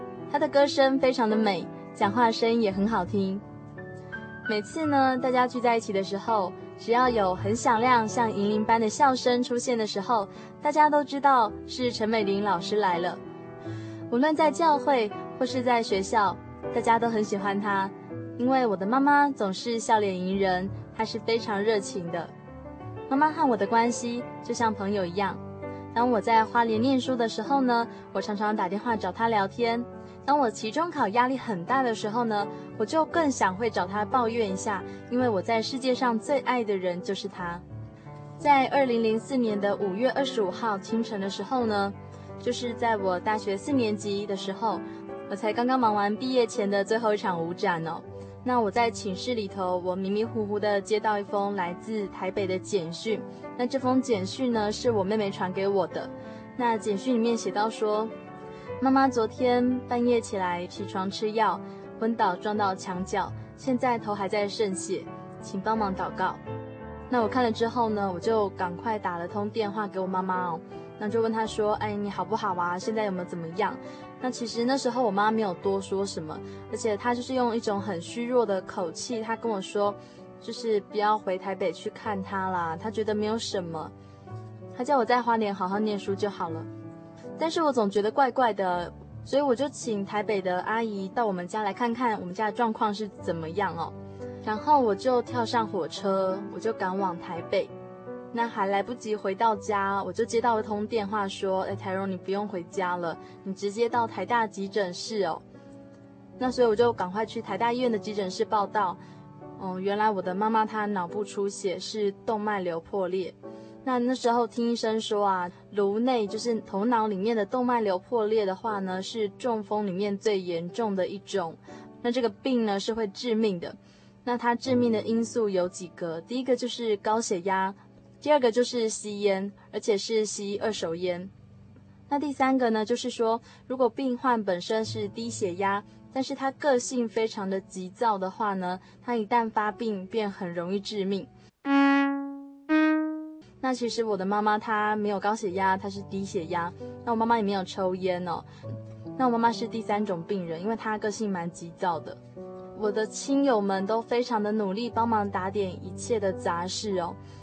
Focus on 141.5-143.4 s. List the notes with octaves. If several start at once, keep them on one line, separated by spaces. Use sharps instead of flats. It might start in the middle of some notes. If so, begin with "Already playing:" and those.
C#4
D#4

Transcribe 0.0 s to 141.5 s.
她的歌声非常的美，讲话声音也很好听。每次呢，大家聚在一起的时候，只要有很响亮像银铃般的笑声出现的时候，大家都知道是陈美玲老师来了。无论在教会或是在学校，大家都很喜欢她，因为我的妈妈总是笑脸迎人，她是非常热情的。妈妈和我的关系就像朋友一样。当我在花莲念书的时候呢，我常常打电话找她聊天。当我期中考压力很大的时候呢，我就更想会找他抱怨一下，因为我在世界上最爱的人就是他。在二零零四年的五月二十五号清晨的时候呢，就是在我大学四年级的时候，我才刚刚忙完毕业前的最后一场舞展哦。那我在寝室里头，我迷迷糊糊的接到一封来自台北的简讯。那这封简讯呢，是我妹妹传给我的。那简讯里面写到说，妈妈昨天半夜起来起床吃药，昏倒撞到墙角，现在头还在渗血，请帮忙祷告。那我看了之后呢，我就赶快打了通电话给我妈妈哦。那就问她说，哎，你好不好啊？现在有没有怎么样？那其实那时候我妈没有多说什么，而且她就是用一种很虚弱的口气，她跟我说，就是不要回台北去看她啦，她觉得没有什么，她叫我在花莲好好念书就好了。但是我总觉得怪怪的，所以我就请台北的阿姨到我们家来看看我们家的状况是怎么样哦。然后我就跳上火车，我就赶往台北。那还来不及回到家，我就接到一通电话，说：“哎，台荣，你不用回家了，你直接到台大急诊室哦。”那所以我就赶快去台大医院的急诊室报道。哦，原来我的妈妈她脑部出血，是动脉瘤破裂。那那时候听医生说啊，颅内就是头脑里面的动脉瘤破裂的话呢，是中风里面最严重的一种。那这个病呢是会致命的。那它致命的因素有几个，第一个就是高血压。第二个就是吸烟，而且是吸二手烟。那第三个呢，就是说，如果病患本身是低血压，但是他个性非常的急躁的话呢，他一旦发病便很容易致命。